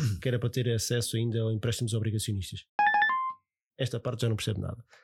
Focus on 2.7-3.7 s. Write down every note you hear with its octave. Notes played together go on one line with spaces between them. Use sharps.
G#5
A6
G#5
A6
C6